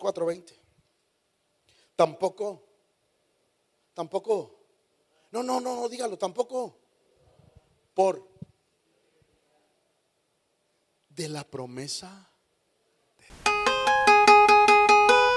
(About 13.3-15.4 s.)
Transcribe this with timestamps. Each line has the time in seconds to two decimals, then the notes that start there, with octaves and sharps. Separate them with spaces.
13.46 G#4
13.66 C5
13.87 G#5
14.07 G#4
14.27 G#4
14.48 G#4
14.68 G#4
14.89 G#4
15.09 B4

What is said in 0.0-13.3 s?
4:20. Tampoco, tampoco. No, no, no, no, dígalo, tampoco. Por de la promesa de